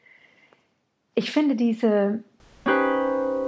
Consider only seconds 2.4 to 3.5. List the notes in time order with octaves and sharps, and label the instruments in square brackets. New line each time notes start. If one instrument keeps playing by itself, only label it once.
[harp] C#4 D#4 G4 B4 C5